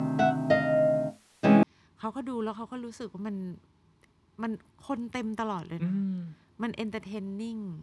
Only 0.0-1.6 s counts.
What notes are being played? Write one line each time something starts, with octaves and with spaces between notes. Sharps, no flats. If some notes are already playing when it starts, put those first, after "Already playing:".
Already playing: D2 C3 D#3
E5 F#5
D#5 F5
C3 E3 G#3 C#4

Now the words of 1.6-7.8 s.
เขาก็ดูแล้วเขาก็รู้สึกว่ามันมันคนเต็มตลอดเลยนะ อืม มัน entertaining